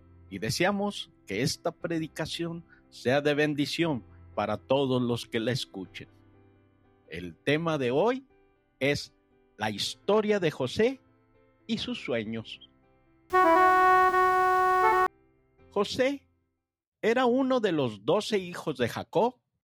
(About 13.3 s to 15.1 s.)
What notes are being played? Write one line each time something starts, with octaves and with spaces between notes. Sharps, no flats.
F#4
E4
F#4
F#4
A4
F#4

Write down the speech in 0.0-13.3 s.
Y deseamos que esta predicación sea de bendición para todos los que la escuchen. El tema de hoy es la historia de José y sus sueños.